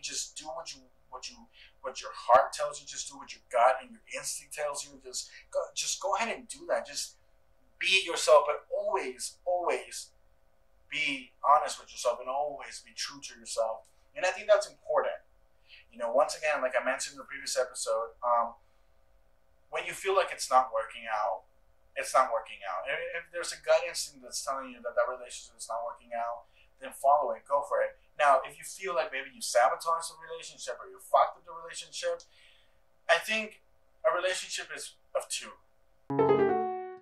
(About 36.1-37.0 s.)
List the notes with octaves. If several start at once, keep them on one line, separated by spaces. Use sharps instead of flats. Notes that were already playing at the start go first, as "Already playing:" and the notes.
Already playing: C#3
F#2 A4
G#4
A3 G4
F#4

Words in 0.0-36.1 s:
Just do what you what you what your heart tells you. Just do what your gut and your instinct tells you. Just go, just go ahead and do that. Just be yourself, but always, always be honest with yourself and always be true to yourself. And I think that's important. You know, once again, like I mentioned in the previous episode, um, when you feel like it's not working out, it's not working out. If, if there's a gut instinct that's telling you that that relationship is not working out, then follow it, go for it. Now, if you feel like maybe you sabotage the relationship or you fucked up the relationship, I think a relationship is of two.